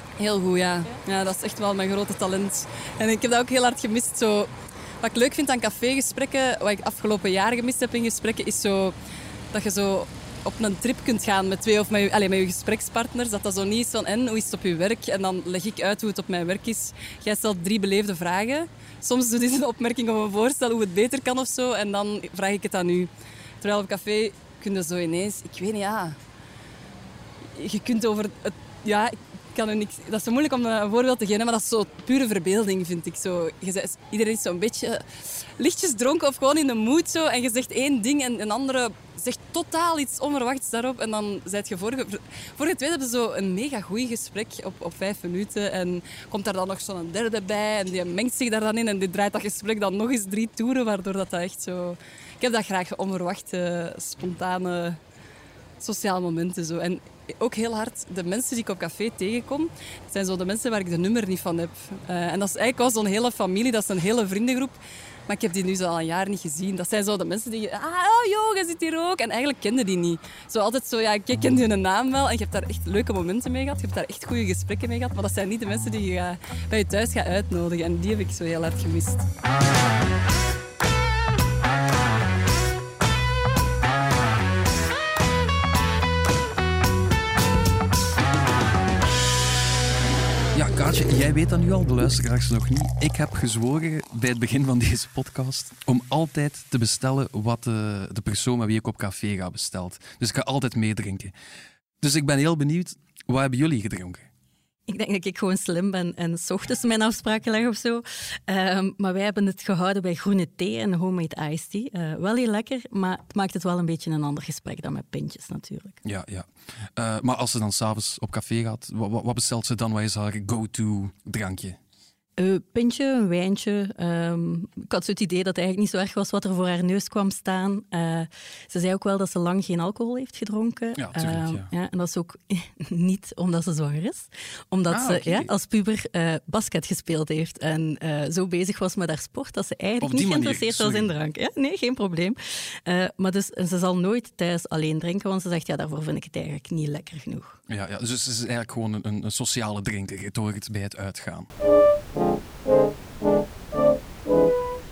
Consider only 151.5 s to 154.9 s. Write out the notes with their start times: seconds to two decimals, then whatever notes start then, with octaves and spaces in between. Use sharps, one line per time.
151.60 G#2 G#3 D4 D5
152.14 D3 F3 G#3 C4
152.66 D3 G#3 C4 C5
153.20 E2 D3 G#3 D4
153.73 D3 A3 C4 D5
154.26 F2 E3 G#3 D4 B4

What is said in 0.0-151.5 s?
Heel goed, ja. ja. Dat is echt wel mijn grote talent. En ik heb dat ook heel hard gemist. Zo, wat ik leuk vind aan cafégesprekken, wat ik afgelopen jaren gemist heb in gesprekken, is zo dat je zo op een trip kunt gaan met twee of met je, allez, met je gesprekspartners. Dat dat zo niet is van, en, hoe is het op je werk? En dan leg ik uit hoe het op mijn werk is. Jij stelt drie beleefde vragen. soms doet hij een opmerking of een voorstel hoe het beter kan of zo. En dan vraag ik het aan u. Terwijl op café kun zo ineens... Ik weet niet, ja... Je kunt over het... Ja, ik kan er niks... Dat is zo moeilijk om een voorbeeld te geven, maar dat is zo pure verbeelding, vind ik. Zo, je zegt, iedereen is zo'n beetje lichtjes dronken of gewoon in de mood zo. En je zegt één ding en een andere zegt totaal iets onverwachts daarop. En dan zijt je vorige... Vorige twee hebben zo een mega goed gesprek op, op vijf minuten. En komt daar dan nog zo'n derde bij. En die mengt zich daar dan in. En die draait dat gesprek dan nog eens drie toeren. Waardoor dat, dat echt zo... Ik heb dat graag, onverwachte, spontane sociale momenten. Zo. En ook heel hard, de mensen die ik op café tegenkom, zijn zo de mensen waar ik de nummer niet van heb. Uh, en dat is eigenlijk wel zo'n hele familie, dat is een hele vriendengroep. Maar ik heb die nu zo al een jaar niet gezien. Dat zijn zo de mensen die... Ah, oh, joh, zit hier ook. En eigenlijk kende die niet. Zo altijd zo, ja, ik ken een naam wel. En je hebt daar echt leuke momenten mee gehad. Je hebt daar echt goede gesprekken mee gehad. Maar dat zijn niet de mensen die je bij je thuis gaat uitnodigen. En die heb ik zo heel hard gemist. Kaatje, jij weet dat nu al, de luisteraars nog niet. Ik heb gezworen bij het begin van deze podcast om altijd te bestellen wat de, de persoon met wie ik op café ga bestelt. Dus ik ga altijd meedrinken. Dus ik ben heel benieuwd, wat hebben jullie gedronken? Ik denk dat ik gewoon slim ben en s ochtends mijn afspraken leg of zo. Um, maar wij hebben het gehouden bij groene thee en homemade iced tea. Uh, wel heel lekker, maar het maakt het wel een beetje een ander gesprek dan met pintjes natuurlijk. Ja, ja. Uh, maar als ze dan s'avonds op café gaat, wat, wat bestelt ze dan? Wat is haar go-to drankje? Een pintje, een wijntje. Um, ik had zo het idee dat het eigenlijk niet zo erg was wat er voor haar neus kwam staan. Uh, ze zei ook wel dat ze lang geen alcohol heeft gedronken. Ja, tuurlijk, uh, ja. ja. En dat is ook niet omdat ze zwanger is. Omdat ah, ze okay. ja, als puber uh, basket gespeeld heeft. En zo bezig was met haar sport dat ze eigenlijk niet geïnteresseerd was in drank. Ja? Nee, geen probleem. maar dus, ze zal nooit thuis alleen drinken, want ze zegt, ja, daarvoor vind ik het eigenlijk niet lekker genoeg. Ja, ja dus ze is eigenlijk gewoon een, een sociale drinker. Het hoort bij het uitgaan.